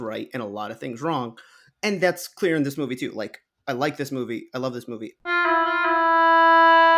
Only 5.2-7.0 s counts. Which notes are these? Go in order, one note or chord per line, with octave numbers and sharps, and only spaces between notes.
F4
E4
F4
E4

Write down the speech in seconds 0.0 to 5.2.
right and a lot of things wrong, and that's clear in this movie too. Like I like this movie, I love this movie.